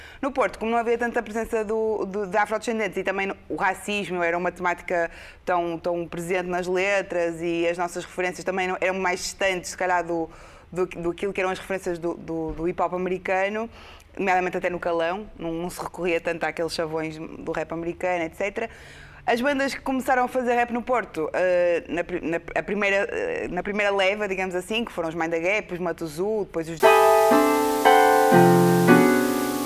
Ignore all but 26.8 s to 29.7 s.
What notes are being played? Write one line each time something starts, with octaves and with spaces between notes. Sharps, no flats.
G4 A4 E5 G#5 B5 D#6
C4 D4 A5 E6
A4 C5 F#5 G5 B5
C3 F3 C4
B3 C#4 D4 F#4 G#4